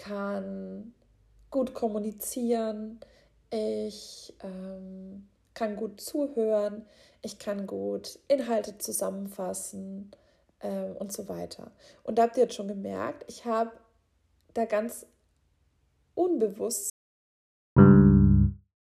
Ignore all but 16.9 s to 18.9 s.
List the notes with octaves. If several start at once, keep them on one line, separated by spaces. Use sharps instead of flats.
C#2 G2